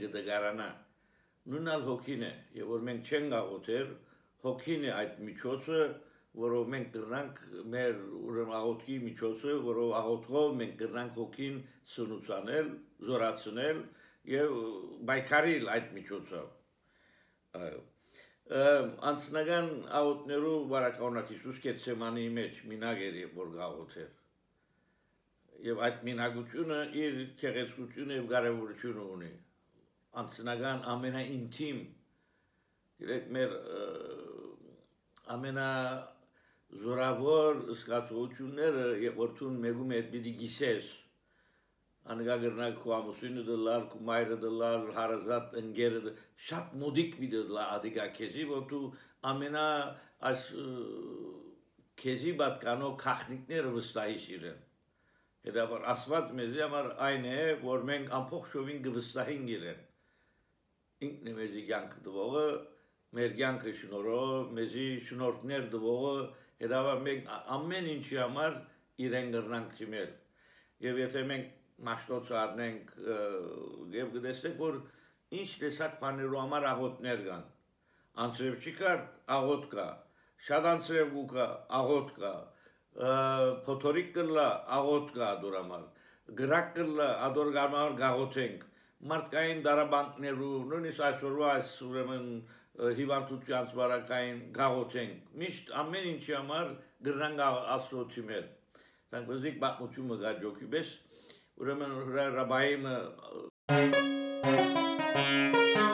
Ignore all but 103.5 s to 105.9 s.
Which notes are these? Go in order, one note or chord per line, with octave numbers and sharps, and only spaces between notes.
C#3
C#5
C3
F#4
E4
D#4
C#3
A#4
G#3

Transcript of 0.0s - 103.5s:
կդգարանա նույնալ հոգին է եւ որ մենք չենք աղոթեր հոգին է այդ միջոցը որով մենք կրնանք մեր ուրեմն աղոթքի միջոցը որով աղոթով մենք կրնանք հոգին սնուցանել զորացնել եւ բայկարիլ այդ միջոցով այո անցնական աղոթներու բարակաունակ Հիսուս Գեթսեմանի մեջ մինագերի որ գաղոթեր եւ այդ մինագությունը իր քեղեցկությունը եւ կարեւորությունը ունի անձնական ամենաինտիմ գիտեք մեր ամենա զորավոր զգացողությունները եւ որթուն մեգում է պիտի գիսես. Անգագրնակ քո ամուսինը դլար, քո մայրը դլար, հարազատ ընկերը շատ մոդիկ մի դլա ադիգա քեզի որ դու ամենա այս քեզի բատկանո քախնիկները վստահի իրեն Հետաբար ասված մեզի համար այն է, որ մենք ամփոխ շովին գվստահին գիրեն։ Ինքն է մեզի կյանք դվողը, մեր կյանքը շնորհով, մեզի շնորհներ դվողը, հետաբար մենք ամեն ինչի համար իրեն գրնանք ճիմել։ Եվ եթե մենք մաշտոց առնենք եւ գտեսնենք, որ ինչ տեսակ բաներու համար աղոթներ կան։ Անցրև չի կար, աղոթ կա։ Շատ անցրև գուկա, աղոթ կա փոթորիկ կլա աղոտ կա դուրամալ գրակ կլա ադոր գարմար գաղոթենք մարդկային դարաբանկներու նույնիսկ այսօրվա այս ուրեմն հիվանդության ծվարակային գաղոթենք միշտ ամեն ինչի համար գրնան ասոցի մեր դրանք ոզիկ բացմությունը գաջոքի բես ուրեմն ռաբայինը